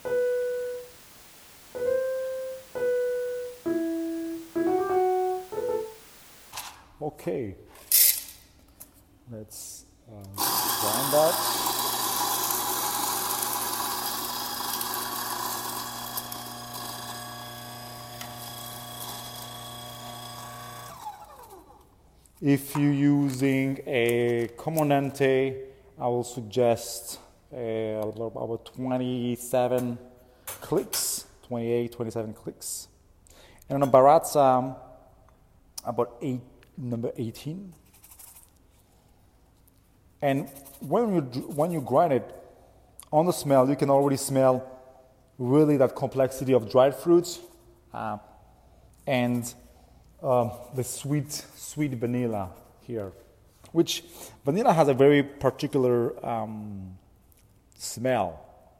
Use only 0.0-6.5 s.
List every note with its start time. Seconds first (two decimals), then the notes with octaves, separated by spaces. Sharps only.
0.05 B4
1.75 B4
1.85 C5
2.75 B4
3.66 E4
4.55 E4
4.67 F#4
4.78 G4
4.89 F#4
5.52 A4
5.57 B4
5.68 A4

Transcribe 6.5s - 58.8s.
Okay, let's uh, grind that. If you're using a Comandante, I will suggest uh, about 27 clicks, 28, 27 clicks. And on a Baratza, about eight, number 18. And when you, when you grind it, on the smell, you can already smell really that complexity of dried fruits uh, and um, the sweet, sweet vanilla here, which vanilla has a very particular um, smell.